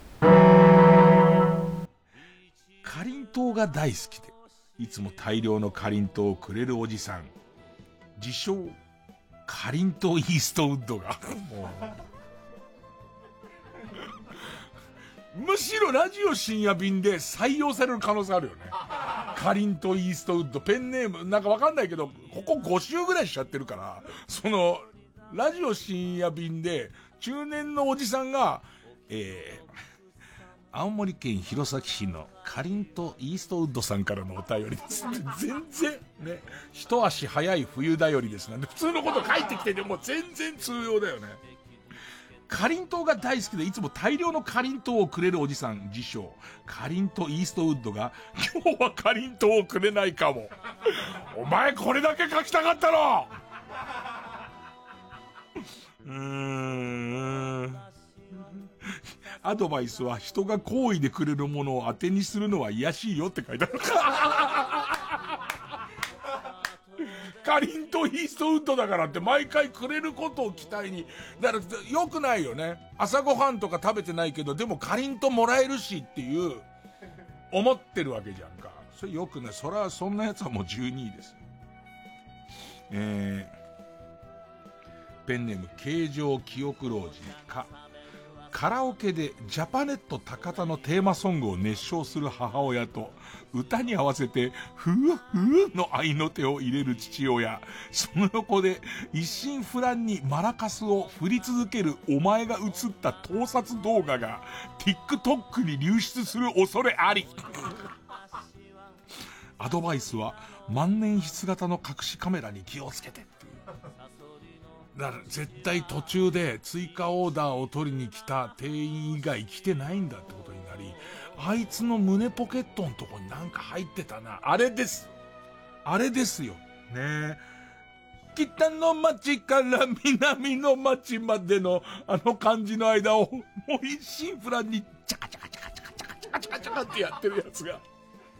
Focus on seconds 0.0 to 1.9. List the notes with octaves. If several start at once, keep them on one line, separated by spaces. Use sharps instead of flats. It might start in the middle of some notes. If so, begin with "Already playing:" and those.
E3 F#3